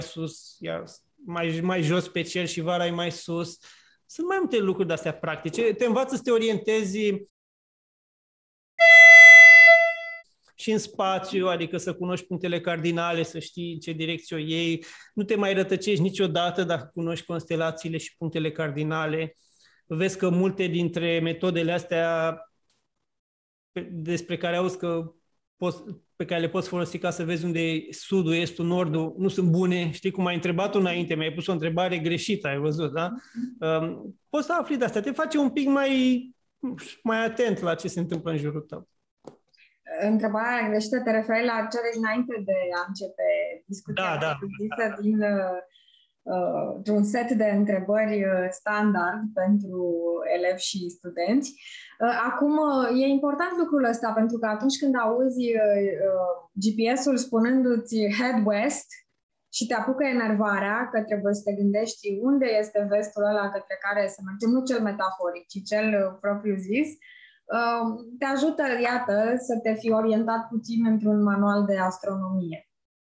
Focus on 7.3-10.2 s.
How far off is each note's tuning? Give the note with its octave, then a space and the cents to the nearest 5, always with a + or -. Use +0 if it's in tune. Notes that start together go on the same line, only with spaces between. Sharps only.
E5 +30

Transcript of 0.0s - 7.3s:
sus, iar mai, mai jos pe cer și vara e mai sus. Sunt mai multe lucruri de astea practice. Te învață să te orientezi